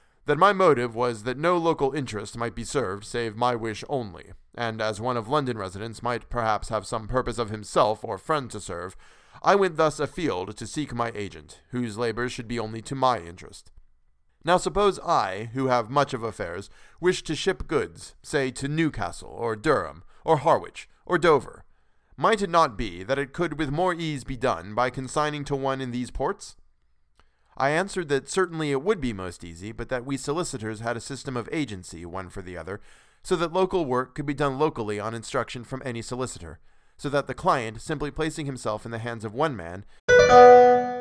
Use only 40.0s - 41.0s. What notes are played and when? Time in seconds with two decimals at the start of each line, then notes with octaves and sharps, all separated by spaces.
40.09 B4
40.19 D5
40.29 B3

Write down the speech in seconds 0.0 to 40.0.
that my motive was that no local interest might be served save my wish only, and as one of London residents might perhaps have some purpose of himself or friend to serve, I went thus afield to seek my agent, whose labors should be only to my interest. Now suppose I, who have much of affairs, wish to ship goods, say to Newcastle, or Durham, or Harwich, or Dover. Might it not be that it could with more ease be done by consigning to one in these ports? I answered that certainly it would be most easy, but that we solicitors had a system of agency, one for the other, so that local work could be done locally on instruction from any solicitor, so that the client, simply placing himself in the hands of one man,